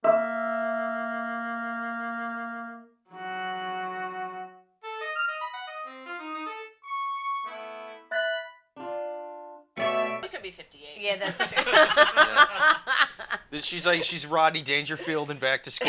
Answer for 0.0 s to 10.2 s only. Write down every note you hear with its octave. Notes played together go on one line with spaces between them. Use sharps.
A#3 E5
F#3 F#4
A4
D#5
F6
D#5
B5
F#5
D#5
C4
F4
D#4
D#4
A4
C#6
A3 B3 E4
E5 B5 F#6 A6
D4 F4
B2 A3 G4 C#5 D5 E5 C#6